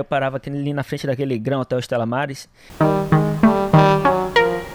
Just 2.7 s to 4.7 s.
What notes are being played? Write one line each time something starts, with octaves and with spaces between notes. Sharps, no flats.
D#3 G3
D#3 G#3
G3 A3
D#3 G3
F#3 C#4
F3 A#4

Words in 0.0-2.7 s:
parava ali na frente daquele grão Hotel Estela Mares.